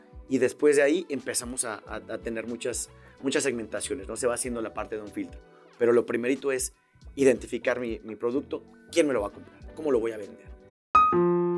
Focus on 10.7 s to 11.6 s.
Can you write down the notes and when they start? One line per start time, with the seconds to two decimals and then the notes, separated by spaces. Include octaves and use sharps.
10.95 D#6
11.12 F3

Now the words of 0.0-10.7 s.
y después de ahí empezamos a, tener muchas, muchas segmentaciones, ¿no? Se va haciendo la parte de un filtro. Pero lo primerito es identificar mi, producto, quién me lo va a comprar, cómo lo voy a vender,